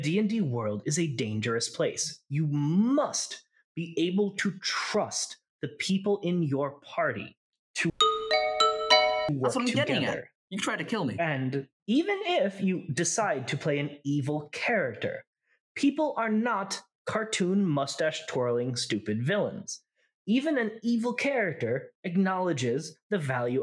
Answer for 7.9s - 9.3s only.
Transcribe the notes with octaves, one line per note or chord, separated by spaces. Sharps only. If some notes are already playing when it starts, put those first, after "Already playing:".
A4 D#6
D#5 F#5
A4 E6
D#5 F#5 B5